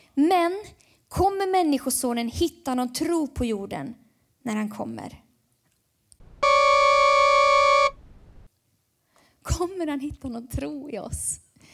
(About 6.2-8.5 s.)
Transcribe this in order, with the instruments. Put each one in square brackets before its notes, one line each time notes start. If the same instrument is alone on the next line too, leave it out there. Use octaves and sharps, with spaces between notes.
[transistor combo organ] C#5 D5